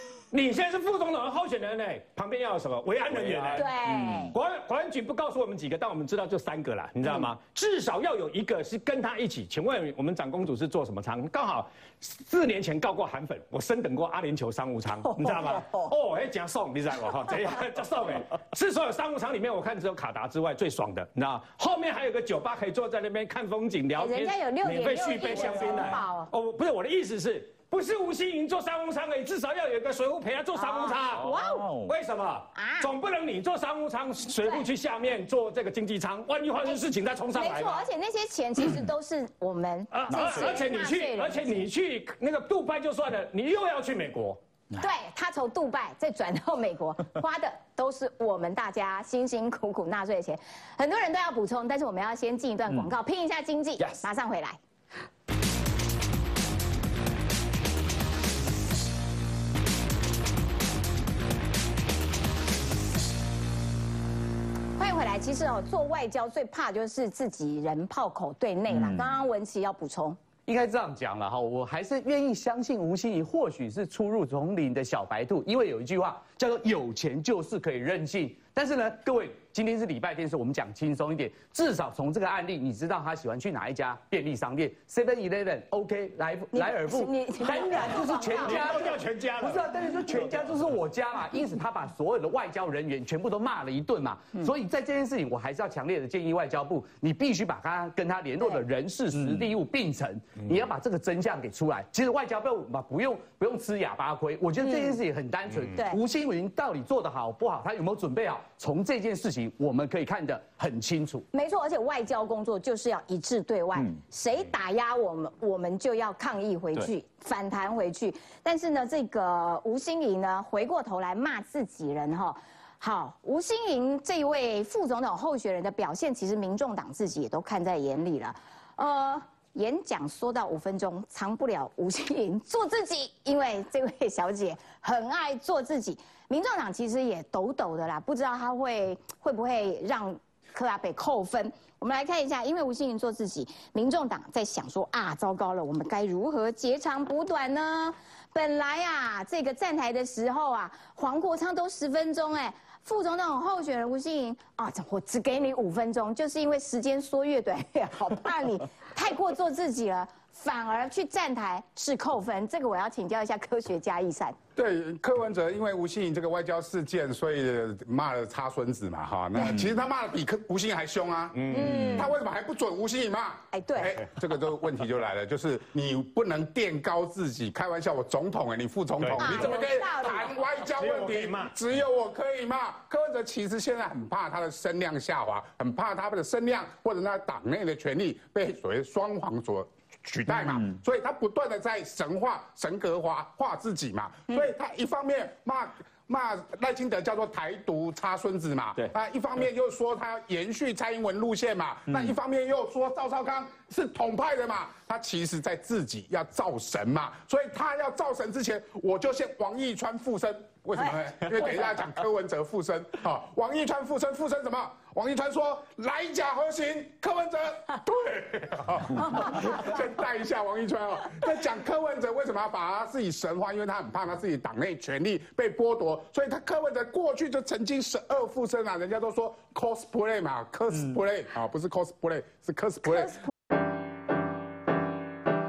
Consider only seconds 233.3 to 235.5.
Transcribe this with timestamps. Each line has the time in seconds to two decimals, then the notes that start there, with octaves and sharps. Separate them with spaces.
233.50 F#2 E3 G3 D4
234.09 F#2 E3 G3 D4
234.67 F#2 E3 G3 D4
235.26 E3 G3 D4